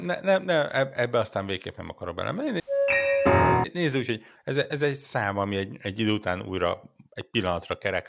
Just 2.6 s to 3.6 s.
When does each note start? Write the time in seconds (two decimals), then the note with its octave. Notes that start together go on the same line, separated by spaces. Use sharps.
2.68 C#5
2.88 A#6 D7 E7
3.26 E1 F#2
3.49 B3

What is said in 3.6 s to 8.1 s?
Nézzük, hogy ez, ez egy szám, ami egy, egy idő után újra egy pillanatra kerek